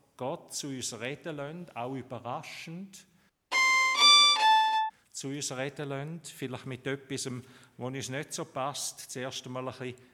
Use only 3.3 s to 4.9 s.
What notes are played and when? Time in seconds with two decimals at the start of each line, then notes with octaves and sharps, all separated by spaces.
3.51 C6
3.96 D6
4.37 A5